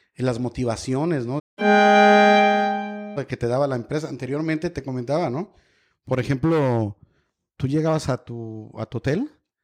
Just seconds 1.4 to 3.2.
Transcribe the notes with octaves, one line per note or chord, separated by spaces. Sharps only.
G#3 G5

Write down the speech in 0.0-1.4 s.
y las motivaciones, ¿no?